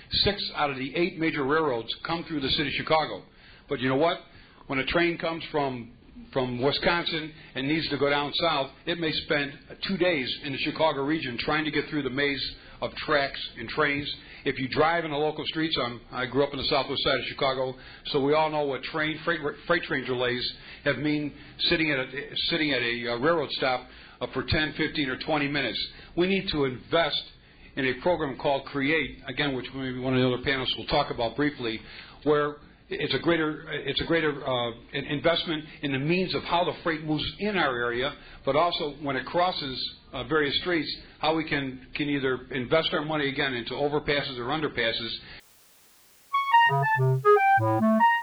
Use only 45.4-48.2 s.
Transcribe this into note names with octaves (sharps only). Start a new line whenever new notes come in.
C#6
A#5
C#3
A5
C3
G#4
G5
A2
A3
A#5